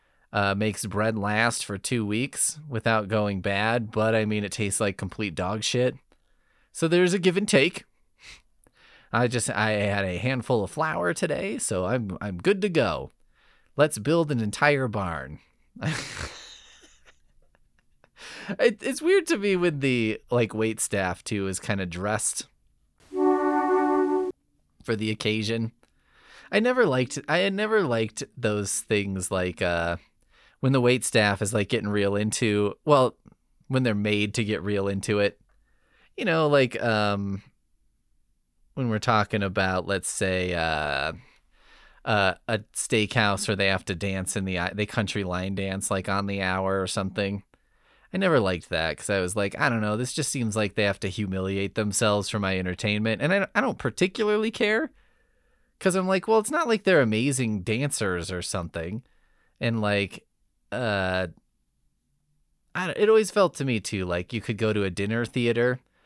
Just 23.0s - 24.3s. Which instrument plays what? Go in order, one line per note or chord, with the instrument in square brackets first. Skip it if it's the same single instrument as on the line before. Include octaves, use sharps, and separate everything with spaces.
[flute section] D4 F#4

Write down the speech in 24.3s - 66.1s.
for the occasion. I never liked I had never liked those things like uh when the wait staff is like getting real into well when they're made to get real into it. You know, like um when we're talking about, let's say, uh, uh, a steakhouse where they have to dance in the they country line dance like on the hour or something. I never liked that because I was like, I don't know, this just seems like they have to humiliate themselves for my entertainment, and I I don't particularly care because I'm like, well, it's not like they're amazing dancers or something, and like, uh, it always felt to me too like you could go to a dinner theater